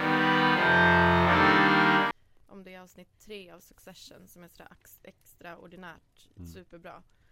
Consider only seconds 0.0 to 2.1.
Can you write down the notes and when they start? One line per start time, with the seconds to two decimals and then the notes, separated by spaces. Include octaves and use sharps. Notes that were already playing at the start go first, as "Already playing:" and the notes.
Already playing: D#3 G3 B3
0.19 B4
0.54 F2 C3 F3 C5
1.24 D#3 G3 A#3 D4 A4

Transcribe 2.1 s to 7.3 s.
om det är avsnitt tre av Succession som är sådär extraordinärt Mm. superbra.